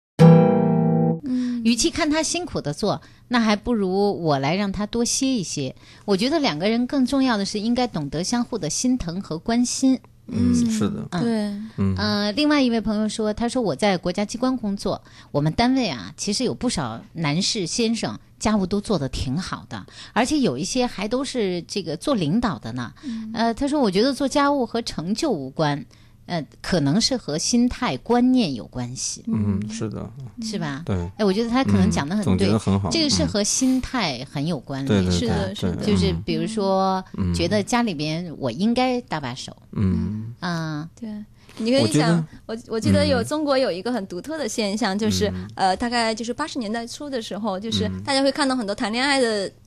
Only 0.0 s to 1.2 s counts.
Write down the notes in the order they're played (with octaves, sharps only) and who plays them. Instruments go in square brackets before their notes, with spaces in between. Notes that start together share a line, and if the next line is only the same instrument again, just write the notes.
[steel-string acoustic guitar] A2 E3 G3 A#3 G5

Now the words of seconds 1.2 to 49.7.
嗯与其看她辛苦的做，那还不如我来让她多歇一歇。我觉得两个人更重要的是应该懂得相互的心疼和关心。嗯，是的，嗯对，嗯呃，另外一位朋友说，他说我在国家机关工作，我们单位啊，其实有不少男士先生家务都做得挺好的，而且有一些还都是这个做领导的呢。呃，他说我觉得做家务和成就无关。呃，可能是和心态观念有关系，嗯，是的，是吧？对。哎，我觉得他可能讲的很对，得很好。这个是嗯和心态很有关对联。对对对对。就是嗯比如说，嗯。觉得家里边我应该搭把手，嗯。啊，对。你可以想，我我记得有嗯中国有一个很独特的现象，就是、呃，大概就是八十年代初的时候，就是嗯大家会看到很多谈恋爱的